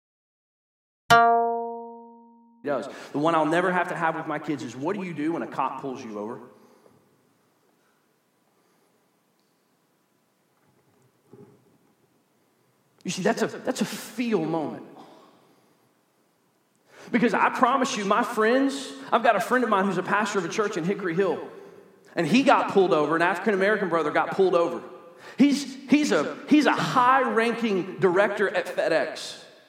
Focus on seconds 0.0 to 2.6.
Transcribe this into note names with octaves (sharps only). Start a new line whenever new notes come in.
A#3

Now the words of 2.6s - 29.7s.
does. The one I'll never have to have with my kids is what do you do when a cop pulls you over? You see, that's a, that's a feel moment. Because I promise you, my friends, I've got a friend of mine who's a pastor of a church in Hickory Hill, and he got pulled over, an African American brother got pulled over. He's, he's a, he's a high ranking director at FedEx,